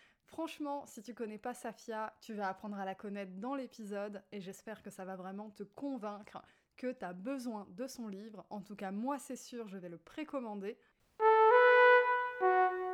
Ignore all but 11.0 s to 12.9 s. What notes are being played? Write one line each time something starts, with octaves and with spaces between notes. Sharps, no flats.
A4
B4
F#4